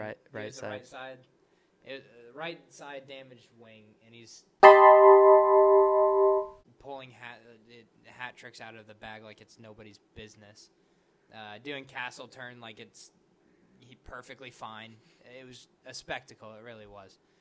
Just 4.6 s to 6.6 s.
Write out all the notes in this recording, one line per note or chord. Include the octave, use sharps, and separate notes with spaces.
G4 D#5 A5 B5 C6